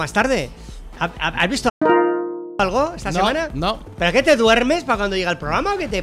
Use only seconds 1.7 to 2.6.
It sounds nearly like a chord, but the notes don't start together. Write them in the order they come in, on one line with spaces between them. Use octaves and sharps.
D#4 A#4 F4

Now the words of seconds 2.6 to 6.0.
algo esta No, semana? no. ¿Pero qué te duermes para cuando llega el programa o qué te